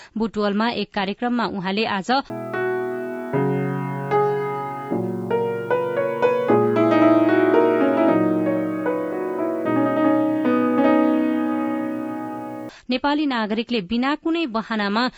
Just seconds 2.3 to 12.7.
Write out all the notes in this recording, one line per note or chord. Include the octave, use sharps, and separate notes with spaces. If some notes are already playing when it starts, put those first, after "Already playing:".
Already playing: B2 G#3 E4
F#4
C#3 F#3
G#4
A#2 F#3
A#4
B4
C#5
B4
A#2 G#3 G#4
E4
D#4
E4
F#4
A#4
C#4
E4
A#2 F#3 D#4
C#5
B4
F#4
E4
B2 G#3 D#4
C#4
D#4
D#4
C#4
B3
C#4
D#4